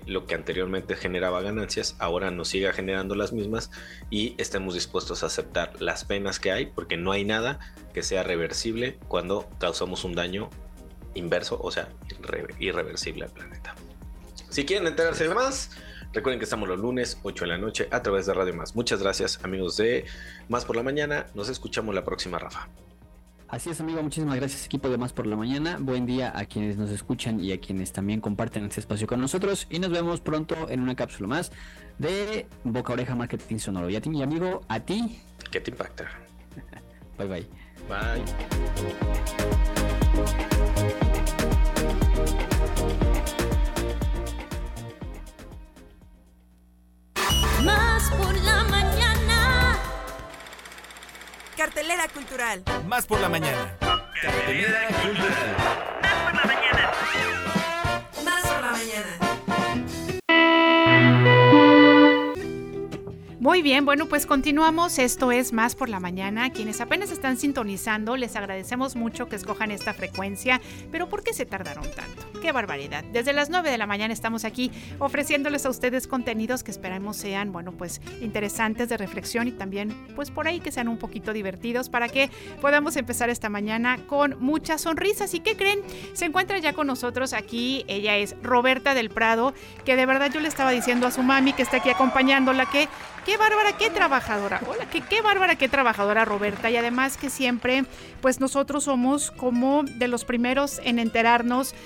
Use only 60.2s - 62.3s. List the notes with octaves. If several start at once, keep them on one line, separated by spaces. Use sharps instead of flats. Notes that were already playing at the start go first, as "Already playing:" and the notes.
E4
B2
B4
D4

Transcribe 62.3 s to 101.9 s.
Muy bien, bueno, pues continuamos. Esto es Más por la Mañana. Quienes apenas están sintonizando, les agradecemos mucho que escojan esta frecuencia. Pero ¿por qué se tardaron tanto? ¡Qué barbaridad! Desde las 9 de la mañana estamos aquí ofreciéndoles a ustedes contenidos que esperamos sean, bueno, pues interesantes de reflexión y también, pues por ahí que sean un poquito divertidos para que podamos empezar esta mañana con muchas sonrisas. ¿Y qué creen? Se encuentra ya con nosotros aquí. Ella es Roberta del Prado, que de verdad yo le estaba diciendo a su mami que está aquí acompañándola que qué bárbara, qué trabajadora. Hola, qué, qué bárbara, qué trabajadora Roberta. Y además que siempre, pues nosotros somos como de los primeros en enterarnos